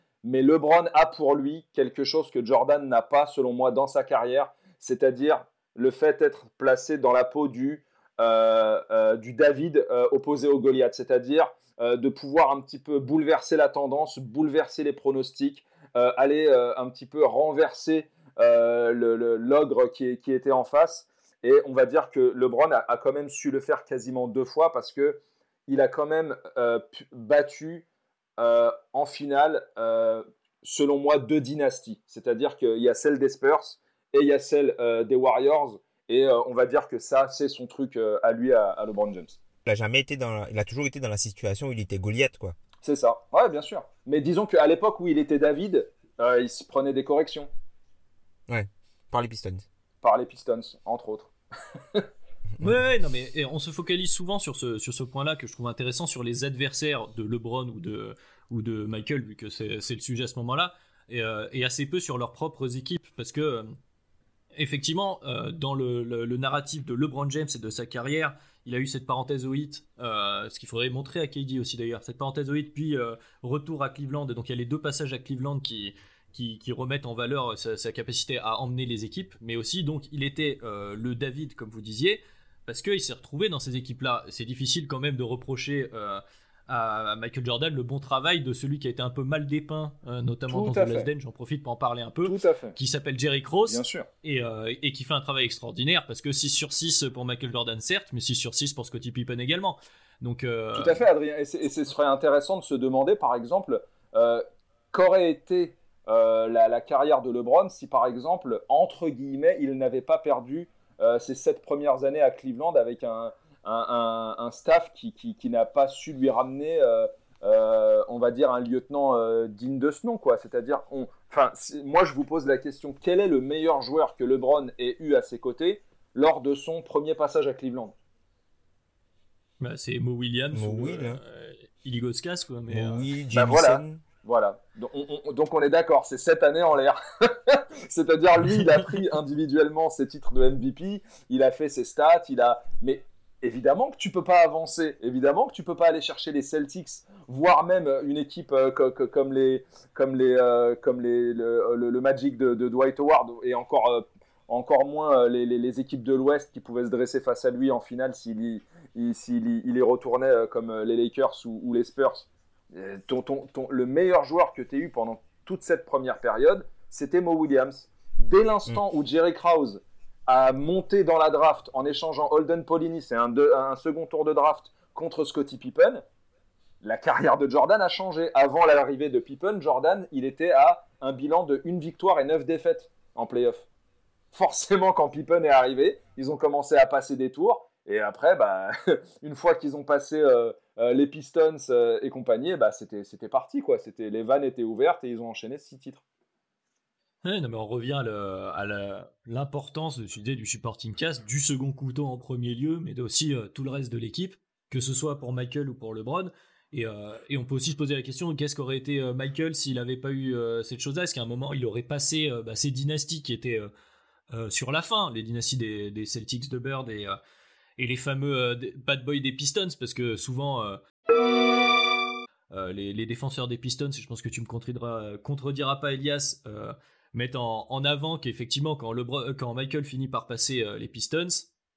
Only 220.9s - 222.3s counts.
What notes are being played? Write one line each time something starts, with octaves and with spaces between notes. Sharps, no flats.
B3 F#4 A#4 E5 D6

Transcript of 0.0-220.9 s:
Mais LeBron a pour lui quelque chose que Jordan n'a pas, selon moi, dans sa carrière, c'est-à-dire le fait d'être placé dans la peau du, euh, du David opposé au Goliath, c'est-à-dire de pouvoir un petit peu bouleverser la tendance, bouleverser les pronostics, aller un petit peu renverser l'ogre qui, était en face. Et on va dire que LeBron a, quand même su le faire quasiment deux fois parce que il a quand même euh, battu euh, en finale, euh, selon moi, deux dynasties. C'est-à-dire qu'il y a celle des Spurs et il y a celle des Warriors. Et on va dire que ça, c'est son truc à lui, à, LeBron James. Il a jamais été dans, il a toujours été dans la situation où il était Goliath, quoi. C'est ça. Ouais, bien sûr. Mais disons qu'à l'époque où il était David, il se prenait des corrections. Ouais. Par les Pistons. Par les Pistons, entre autres. Ouais, non, mais on se focalise souvent sur ce, sur ce point-là que je trouve intéressant sur les adversaires de LeBron ou de, ou de Michael, vu que c'est le sujet à ce moment-là, et, euh, et, assez peu sur leurs propres équipes, parce que effectivement, dans le, narratif de LeBron James et de sa carrière, il a eu cette parenthèse au hit, ce qu'il faudrait montrer à KD aussi d'ailleurs, cette parenthèse au hit, puis retour à Cleveland. Donc il y a les deux passages à Cleveland qui, qui, remettent en valeur sa, capacité à emmener les équipes, mais aussi donc il était le David, comme vous disiez, parce qu'il s'est retrouvé dans ces équipes-là. C'est difficile quand même de reprocher à Michael Jordan le bon travail de celui qui a été un peu mal dépeint, euh, notamment dans The Last Dance, j'en profite pour en parler un peu, qui s'appelle Jerry Cross, Bien sûr. Et, euh, et, qui fait un travail extraordinaire, parce que 6 sur 6 pour Michael Jordan certes, mais 6 sur 6 pour Scottie Pippen également. Donc, euh, Tout à fait Adrien, et, ce serait intéressant de se demander par exemple, qu'aurait été la, la, carrière de LeBron si par exemple, entre guillemets, il n'avait pas perdu ses 7 premières années à Cleveland avec un un, staff qui, qui, n'a pas su lui ramener, euh, euh, on va dire, un lieutenant euh, digne de ce nom. quoi. C'est-à-dire, enfin, moi je vous pose la question, quel est le meilleur joueur que LeBron ait eu à ses côtés lors de son premier passage à Cleveland? Bah, C'est Mo Williams Mo ou Iligoskas, quoi. Mais, bah, voilà. Voilà. Donc on, donc on est d'accord, c'est cette année en l'air. C'est-à-dire lui, il a pris individuellement ses titres de MVP, il a fait ses stats, il a. Mais évidemment que tu peux pas avancer, évidemment que tu peux pas aller chercher les Celtics, voire même une équipe euh, comme les comme les euh, comme les le, Magic de, Dwight Howard et encore euh, encore moins les, équipes de l'Ouest qui pouvaient se dresser face à lui en finale s'il il, il, retournait comme les Lakers ou, les Spurs. Ton, ton, le meilleur joueur que tu as eu pendant toute cette première période, c'était Mo Williams. Dès l'instant mm. où Jerry Krause a monté dans la draft en échangeant Holden Polini, c'est un, second tour de draft contre Scottie Pippen, la carrière de Jordan a changé. Avant l'arrivée de Pippen, Jordan, il était à un bilan de une victoire et neuf défaites en playoff. Forcément, quand Pippen est arrivé, ils ont commencé à passer des tours. Et après, bah, une fois qu'ils ont passé euh, euh, les Pistons euh, et compagnie, bah, c'était parti. quoi. Les vannes étaient ouvertes et ils ont enchaîné six titres non, mais on revient à l'importance de du supporting cast, du second couteau en premier lieu, mais aussi euh, tout le reste de l'équipe, que ce soit pour Michael ou pour LeBron. Et, euh, et on peut aussi se poser la question qu'est-ce qu'aurait été euh, Michael s'il n'avait pas eu cette chose-là? Est-ce qu'à un moment il aurait passé bah, ces dynasties qui étaient sur la fin, les dynasties des, Celtics de Bird et, et les fameux bad boys des Pistons? Parce que souvent.